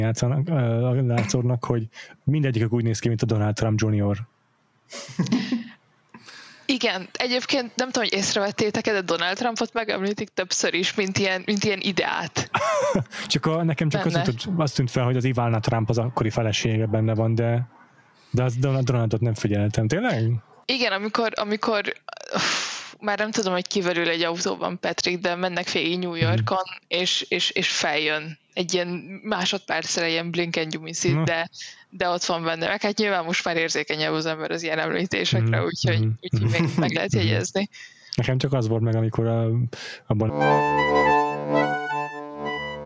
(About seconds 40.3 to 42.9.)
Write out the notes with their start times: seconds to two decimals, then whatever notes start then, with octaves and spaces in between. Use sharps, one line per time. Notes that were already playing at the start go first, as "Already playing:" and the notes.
Already playing: D2
40.40 D3 G5
40.50 A5
40.63 D2
40.78 B5
40.85 D3
40.95 B5
41.05 D3 A5
41.27 D2
41.48 D3
41.54 E5
41.61 F#5
41.69 D3
41.90 D3 A5
42.10 D3
42.31 D2
42.45 B5
42.52 D2